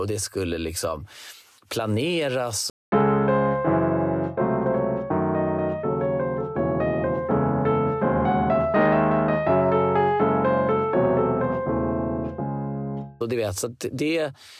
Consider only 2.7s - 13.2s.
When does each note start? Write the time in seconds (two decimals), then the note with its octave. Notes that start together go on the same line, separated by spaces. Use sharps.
2.92 C#2 C#3 G#3 A4
3.28 C5
3.64 F#2 C#3 E3
4.37 C#2 C3 F#3 A3 C5
4.66 C5
4.74 C#5
5.10 F#2 D#3 F#3 A3
5.35 D#5
5.58 D#5
5.83 D#2 C#3 F#3 A4
6.01 C#5
6.19 C5
6.38 A4
6.55 E1 D#2 C#3 E3 C#5
6.80 D#5
7.04 C5
7.29 F#1 E2 C#3 G#3 A4
7.65 A4
8.01 E1 D#2 C#3 G#3 C5
8.25 F#5
8.50 E5
8.74 D#2 D#3 G#3 D#5
8.92 E5
9.11 E5
9.28 D#5
9.46 F#2 C#3 F#3 E5
9.72 A4
9.95 G#4
10.20 F#1 F#2 C#3 G#3 A4
10.45 C5
10.69 A4
10.93 E1 E2 C3 F#3 C#5
11.17 A4
11.41 C5
11.66 E1 E2 C#3 E3 A3
12.38 C#2 C#3 G#3